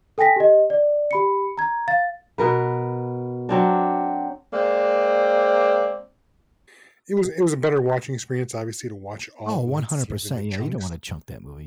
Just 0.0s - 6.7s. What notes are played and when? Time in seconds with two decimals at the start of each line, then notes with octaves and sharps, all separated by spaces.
0.18 A4 G5 G#5 A#6 B6
0.36 G4 D#5
0.70 D5
1.11 G4 B5 C#7
1.58 A#5 G#6
1.88 F5 A6
2.38 B2 A#4 B4
3.49 F#3 C4 D4
4.53 G#3 A#3 C4 D5